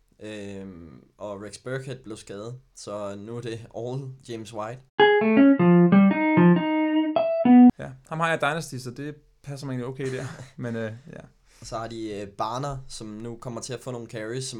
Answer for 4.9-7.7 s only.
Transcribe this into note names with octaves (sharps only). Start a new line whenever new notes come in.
G#4
A3
C#4
F3
G3
D#4
F3
D#4
E5
B3